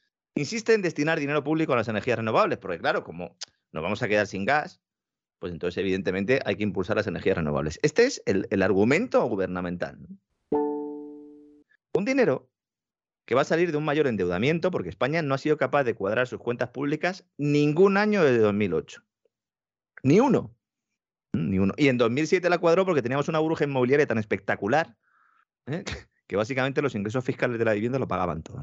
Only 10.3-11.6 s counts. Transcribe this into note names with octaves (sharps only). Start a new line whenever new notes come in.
D4 A4 F#5 A5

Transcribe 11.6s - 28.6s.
Un dinero que va a salir de un mayor endeudamiento porque España no ha sido capaz de cuadrar sus cuentas públicas ningún año desde 2008. Ni uno. Mm, ni uno. Y en 2007 la cuadró porque teníamos una burbuja inmobiliaria tan espectacular ¿eh? que básicamente los ingresos fiscales de la vivienda lo pagaban todo.